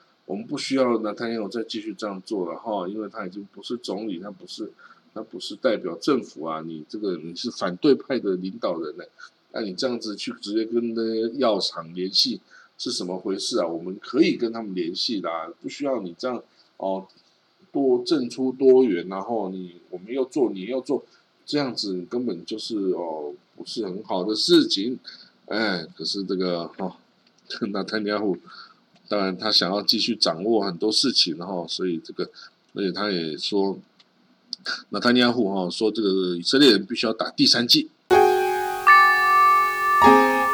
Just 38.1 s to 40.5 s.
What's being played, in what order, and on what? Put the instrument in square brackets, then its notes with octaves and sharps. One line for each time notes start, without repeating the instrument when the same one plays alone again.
[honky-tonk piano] F#4 G#4 G5
[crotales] D6 A6 C#7
[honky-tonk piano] C4 G#4 A#5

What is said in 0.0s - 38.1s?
我们不需要那他要再继续这样做了哈，因为他已经不是总理，他不是他不是代表政府啊，你这个你是反对派的领导人呢，那你这样子去直接跟那些药厂联系是什么回事啊？我们可以跟他们联系的，不需要你这样哦，多挣出多元，然后你我们要做你要做这样子根本就是哦不是很好的事情，哎，可是这个哈，那他尼亚胡。当然，他想要继续掌握很多事情，然后，所以这个，而且他也说，那他尼亚胡哈说，这个以色列人必须要打第三剂，